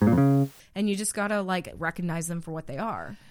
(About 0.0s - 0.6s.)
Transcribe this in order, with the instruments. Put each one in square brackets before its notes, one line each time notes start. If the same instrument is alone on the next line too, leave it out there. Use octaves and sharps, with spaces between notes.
[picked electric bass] G#2
A#2
F2
C#3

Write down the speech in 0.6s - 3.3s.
and you just gotta like recognize them for what they are.